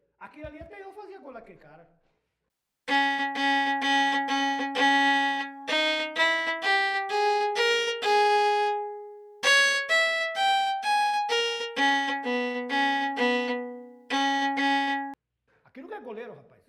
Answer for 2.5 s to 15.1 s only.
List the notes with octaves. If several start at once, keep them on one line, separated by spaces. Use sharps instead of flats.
C#4
C#4
C#4
C#4
C#4
D#4
E4
G4
G#4
A#4
G#4
C#5
E5
G5
G#5
A#4
C#4
B3
C#4
B3
C#4
C#4